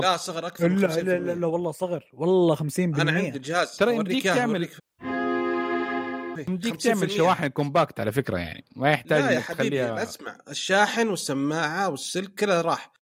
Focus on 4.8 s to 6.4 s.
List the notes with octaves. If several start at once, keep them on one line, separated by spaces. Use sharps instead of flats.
C4 F4 G#4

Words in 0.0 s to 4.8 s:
لا صغر أكثر من لا 50% لا لا, لا والله صغر. والله 50% أنا عندي جهاز. ترى يمديك تعمل.